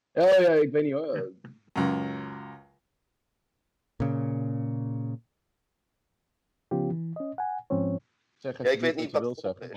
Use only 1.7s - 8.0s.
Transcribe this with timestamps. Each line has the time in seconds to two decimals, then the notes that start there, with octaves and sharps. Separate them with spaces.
1.76 C#2 F#2
4.00 A#2 C#3
6.71 C#3 F3 B3 C#4 F4 G4
6.91 E3
7.16 C#4 D#5
7.38 F#5 G#5
7.70 G#2 F3 C4 C#4 C#5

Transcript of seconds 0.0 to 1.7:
Oh ja, ik weet niet hoor.